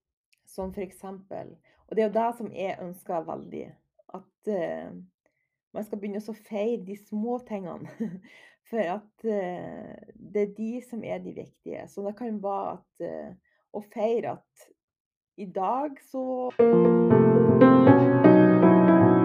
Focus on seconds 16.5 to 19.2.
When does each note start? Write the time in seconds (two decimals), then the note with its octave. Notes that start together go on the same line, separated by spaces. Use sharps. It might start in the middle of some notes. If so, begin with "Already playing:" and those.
16.59 A#3
16.72 F3
16.85 A#3
17.10 C3 A3
17.36 A#3
17.48 C3
17.61 C4
17.86 B2 C#4
18.24 F#3 D#4
18.62 F#3 E4
18.88 E4
19.01 B2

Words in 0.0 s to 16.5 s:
Som eksempel Og det er jo det som jeg ønsker veldig. At uh, man skal begynne å feire de små tingene. For at uh, det er de som er de viktige. Så det kan være at uh, å feire at i dag så